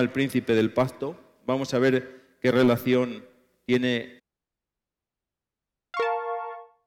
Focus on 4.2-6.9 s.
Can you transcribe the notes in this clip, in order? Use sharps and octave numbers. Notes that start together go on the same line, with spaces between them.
A#4 F5 A5 C#6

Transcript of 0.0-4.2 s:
el príncipe del pacto. Vamos a ver qué relación tiene